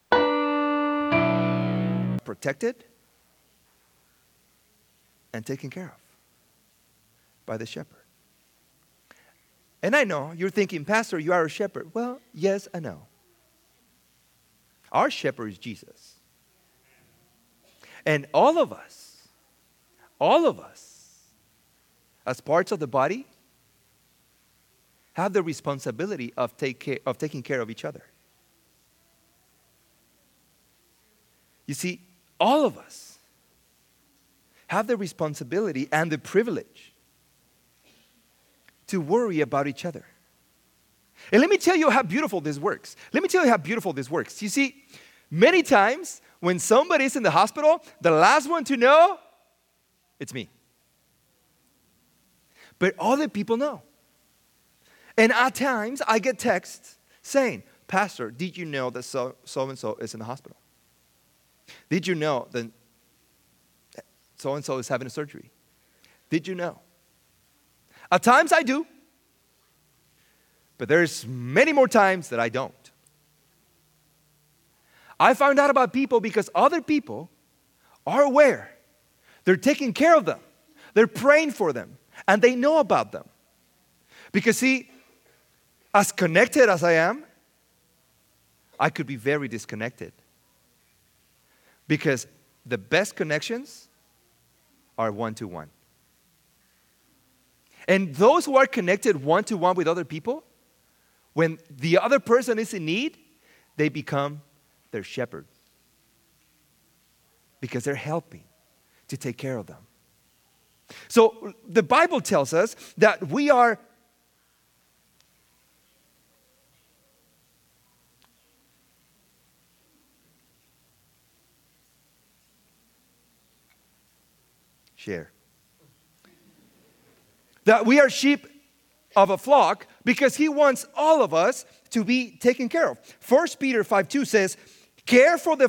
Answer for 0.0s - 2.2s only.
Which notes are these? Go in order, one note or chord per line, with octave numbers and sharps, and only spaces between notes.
D4 B4 A#5
B1 E4 D7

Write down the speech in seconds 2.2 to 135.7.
protected and taken care of by the shepherd. And I know you're thinking, Pastor, you are a shepherd. Well, yes, I know. Our shepherd is Jesus. And all of us, all of us, as parts of the body, have the responsibility of, take care, of taking care of each other. You see, all of us have the responsibility and the privilege to worry about each other. And let me tell you how beautiful this works. Let me tell you how beautiful this works. You see, many times when somebody is in the hospital, the last one to know, it's me. But other people know. And at times I get texts saying, Pastor, did you know that so, so and so is in the hospital? Did you know that so and so is having a surgery? Did you know? At times I do, but there's many more times that I don't. I found out about people because other people are aware. They're taking care of them. They're praying for them and they know about them. Because see, as connected as I am, I could be very disconnected. Because the best connections are one to one. And those who are connected one to one with other people, when the other person is in need, they become their shepherd. Because they're helping to take care of them. So the Bible tells us that we are share. That we are sheep of a flock because he wants all of us to be taken care of. 1 Peter 5 2 says, Care for the